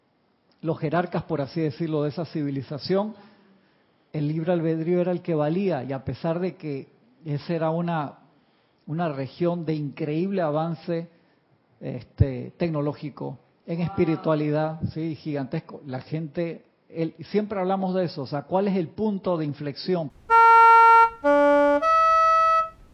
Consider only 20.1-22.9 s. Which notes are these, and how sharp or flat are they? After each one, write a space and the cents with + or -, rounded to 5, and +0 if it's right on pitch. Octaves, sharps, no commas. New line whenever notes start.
A#4 -30
D4 -30
E5 -25